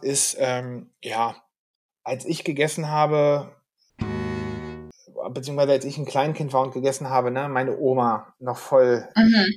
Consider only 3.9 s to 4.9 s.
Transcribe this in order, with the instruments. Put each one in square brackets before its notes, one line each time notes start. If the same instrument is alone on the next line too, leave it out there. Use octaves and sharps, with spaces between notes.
[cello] D#2 F#4 [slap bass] G#2 G#3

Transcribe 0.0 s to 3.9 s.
ist, ähm, ja, als ich gegessen habe,